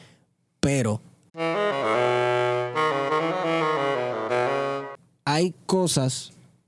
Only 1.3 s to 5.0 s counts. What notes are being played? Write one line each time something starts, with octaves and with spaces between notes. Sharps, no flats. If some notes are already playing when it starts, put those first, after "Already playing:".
E3
G#3
C#3
A2
B2
D#3
C#3
D#3
E3
F#3
E3
D#3
C#3
B2
A2
B2
C#3